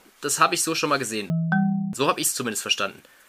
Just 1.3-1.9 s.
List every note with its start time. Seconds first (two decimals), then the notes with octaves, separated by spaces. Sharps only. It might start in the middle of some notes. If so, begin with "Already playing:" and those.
Already playing: E3
1.52 G3